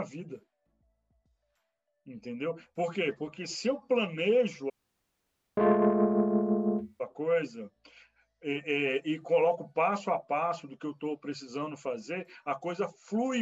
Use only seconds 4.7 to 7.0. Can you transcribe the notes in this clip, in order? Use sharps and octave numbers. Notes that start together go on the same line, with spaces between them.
G#3 A3 F4